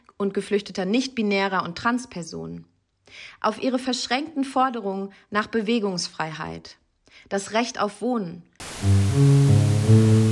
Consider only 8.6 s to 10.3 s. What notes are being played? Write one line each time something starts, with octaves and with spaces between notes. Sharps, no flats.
G2
C#3
G#2
A2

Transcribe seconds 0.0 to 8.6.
und geflüchteter nicht-binärer und Transpersonen, auf ihre verschränkten Forderungen nach Bewegungsfreiheit, das Recht auf Wohnen,